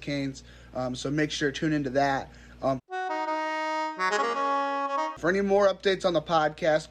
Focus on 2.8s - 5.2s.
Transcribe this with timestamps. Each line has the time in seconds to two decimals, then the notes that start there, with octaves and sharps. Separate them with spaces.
2.91 F#4
3.09 D#4
3.27 D#4
3.98 F#3
4.11 G#3
4.18 C#4
4.23 A#3
4.35 C#4
4.87 C#4
4.97 D#4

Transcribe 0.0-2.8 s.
Canes. Um, so make sure to tune into that. Um,